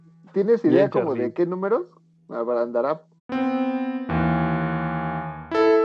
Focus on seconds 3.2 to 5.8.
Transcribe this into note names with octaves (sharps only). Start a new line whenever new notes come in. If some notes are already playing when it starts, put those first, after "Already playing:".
B3 C4
D#2 E3
E4 A4